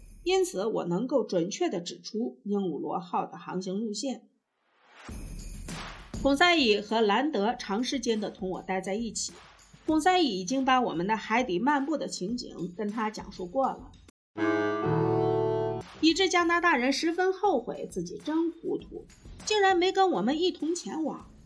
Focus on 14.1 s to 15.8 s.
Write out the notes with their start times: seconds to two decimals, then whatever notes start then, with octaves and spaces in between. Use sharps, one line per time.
14.37 G#2 E4 D6
14.82 D#1 A3 F#4